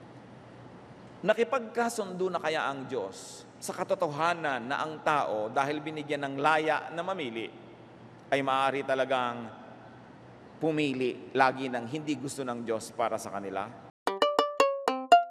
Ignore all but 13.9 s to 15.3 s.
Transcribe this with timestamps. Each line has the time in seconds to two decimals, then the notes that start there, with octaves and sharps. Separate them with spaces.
14.07 G3
14.22 D5
14.39 D5
14.60 C#5
14.88 C4
15.12 F5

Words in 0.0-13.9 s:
Nakipagkasundo na kaya ang Diyos sa katotohanan na ang tao dahil binigyan ng laya na mamili ay maaari talagang pumili lagi ng hindi gusto ng Diyos para sa kanila